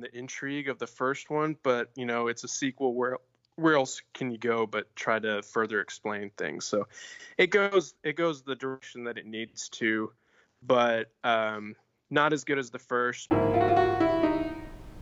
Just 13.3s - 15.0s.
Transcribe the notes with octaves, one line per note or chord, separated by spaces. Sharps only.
G#2 F3 A#3 E4
F4
F#4
F4
F#4
E4
D#4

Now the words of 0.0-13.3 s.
the intrigue of the first one, but you know, it's a sequel where where else can you go but try to further explain things? So it goes it goes the direction that it needs to, but um, not as good as the first,